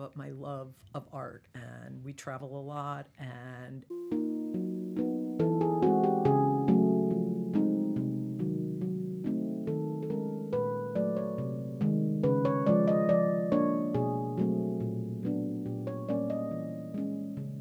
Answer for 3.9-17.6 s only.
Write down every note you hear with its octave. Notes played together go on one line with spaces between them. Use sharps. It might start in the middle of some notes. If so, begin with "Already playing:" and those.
Already playing: F4
A#3 D#4
F#3
B3 D#4
E3 A4
G#4
G#3 C4 F#4
G4
C#3 G#4
F#3 A3 C#4
F3
G#3 C4 D#4
C3
D#3 F#3
F#3
A3 C4 D#4
D#3 A4
A4
G#3 C#4 A#4
A#2 B4
F#3 A3 D5
C#5
C3
D#3 G#3
C#3 B4
C#5
F3 G#3 D5
D#5
F3 D5
A#3 D4 C#5
B2 G#4
F#3 A3 C4
A#2
F#3 B3 D4
A#2 G4
C#5
G3 A#3 C#4 D5
D#5
E3
G#3 C#4
C#3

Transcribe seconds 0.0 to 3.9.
up my love of art. And we travel a lot, and